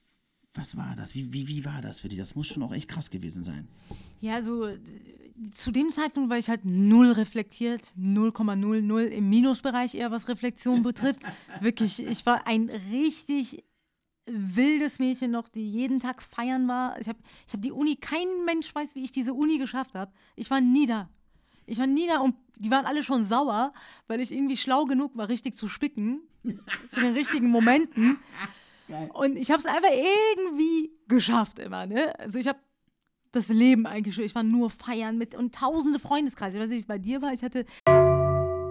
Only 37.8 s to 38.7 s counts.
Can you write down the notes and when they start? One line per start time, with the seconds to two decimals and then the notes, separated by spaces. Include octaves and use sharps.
37.87 F2 C#3 F#4 E5 D6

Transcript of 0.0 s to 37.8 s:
Was war das? Wie, wie, wie war das für dich? Das muss schon auch echt krass gewesen sein. Ja, so äh, zu dem Zeitpunkt war ich halt null reflektiert, 0,00 im Minusbereich eher, was Reflexion betrifft. Wirklich, ich war ein richtig wildes Mädchen noch, die jeden Tag feiern war. Ich habe ich hab die Uni, kein Mensch weiß, wie ich diese Uni geschafft habe. Ich war nie da. Ich war nie da und die waren alle schon sauer, weil ich irgendwie schlau genug war, richtig zu spicken, zu den richtigen Momenten. Und ich habe es einfach irgendwie geschafft immer. Ne? Also ich habe das Leben eigentlich schon. Ich war nur feiern mit und tausende Freundeskreise. Ich weiß nicht, wie bei dir war. Ich hatte